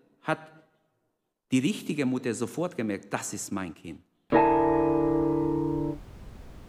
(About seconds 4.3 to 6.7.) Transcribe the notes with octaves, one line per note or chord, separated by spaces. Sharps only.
D3 E4 A#4 E5 G#5 A5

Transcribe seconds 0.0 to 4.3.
hat die richtige Mutter sofort gemerkt, das ist mein Kind.